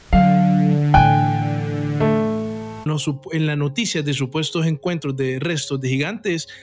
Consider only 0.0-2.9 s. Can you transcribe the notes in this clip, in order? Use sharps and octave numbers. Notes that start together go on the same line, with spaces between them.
D3 F#3 F5
A2 E3 G5 G#5 F#6
A3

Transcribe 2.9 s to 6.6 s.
los, en las noticias de supuestos encuentros de restos de gigantes,